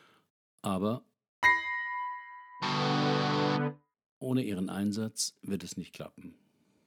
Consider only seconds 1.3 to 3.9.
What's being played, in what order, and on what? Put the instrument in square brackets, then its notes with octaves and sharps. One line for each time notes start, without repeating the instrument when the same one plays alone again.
[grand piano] B5 A#6 C7
[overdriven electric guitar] G2 B2 [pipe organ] D3 B3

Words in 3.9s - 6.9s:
ohne Ihren Einsatz wird es nicht klappen.